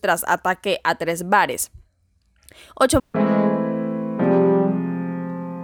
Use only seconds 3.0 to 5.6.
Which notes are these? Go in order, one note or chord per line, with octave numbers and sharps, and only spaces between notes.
E3 G#3 A3 C4 E4
C3 F3 G3 G#3